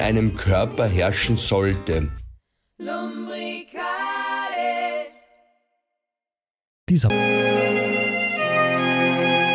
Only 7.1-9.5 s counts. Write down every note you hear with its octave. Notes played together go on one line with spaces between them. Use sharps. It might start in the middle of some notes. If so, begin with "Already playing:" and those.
Already playing: A#2 G#3 C4 G#5
F5
C3 F3 C4 D#5
G#5
G#5